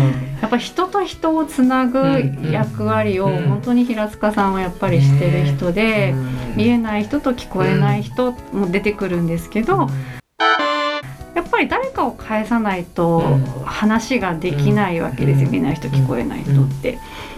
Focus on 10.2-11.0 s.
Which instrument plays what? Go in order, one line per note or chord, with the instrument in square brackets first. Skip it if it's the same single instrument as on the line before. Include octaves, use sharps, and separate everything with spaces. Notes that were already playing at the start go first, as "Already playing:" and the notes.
[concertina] E4 A4 [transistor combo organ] F#5 G5
[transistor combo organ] D4 [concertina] C6